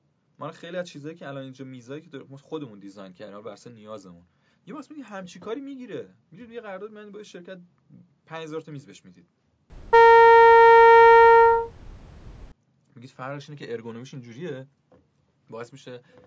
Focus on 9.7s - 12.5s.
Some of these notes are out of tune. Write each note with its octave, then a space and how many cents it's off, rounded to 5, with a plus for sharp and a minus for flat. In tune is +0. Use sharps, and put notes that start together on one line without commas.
A#4 -20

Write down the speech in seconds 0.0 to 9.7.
ما خیلی از چیزایی که الان اینجا میزایی که خودمون دیزاین کردیم بر اساس نیازمون. یه واسه میگه همچی کاری می‌گیره. میگید یه قرارداد میاد با شرکت 5000 تا میز بهش می‌دید.